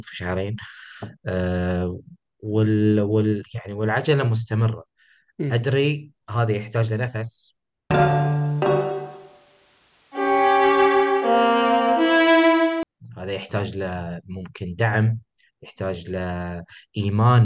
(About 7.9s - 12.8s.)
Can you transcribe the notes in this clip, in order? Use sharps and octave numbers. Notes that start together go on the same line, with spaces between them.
D3 F#3 F5
G3 F#4
C#4 G4
A#3 C4
E4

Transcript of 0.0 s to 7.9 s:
في شهرين آه، وال, وال يعني والعجلة مستمرة. أدري هذا يحتاج لنفس